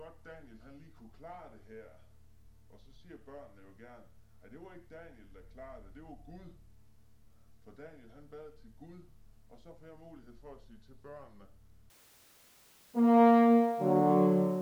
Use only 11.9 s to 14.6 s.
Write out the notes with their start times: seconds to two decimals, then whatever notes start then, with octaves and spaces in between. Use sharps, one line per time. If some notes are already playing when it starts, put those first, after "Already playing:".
12.96 A#3
13.80 D3 F#3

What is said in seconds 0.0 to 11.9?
godt, Daniel han lige kunne klare det her. Og så siger børnene jo gerne, at det var ikke Daniel, der klarede det, det var Gud. For Daniel han bad til Gud, og så får jeg mulighed for at sige til børnene,